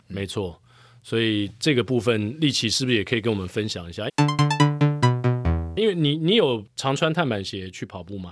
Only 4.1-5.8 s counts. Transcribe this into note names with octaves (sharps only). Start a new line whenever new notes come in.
D3 A5
C6
D3 C6
A5
D3 B5
D3
B2 B5
B2
E2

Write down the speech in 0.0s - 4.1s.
没错。所以这个部分，立奇是不是也可以跟我们分享一下？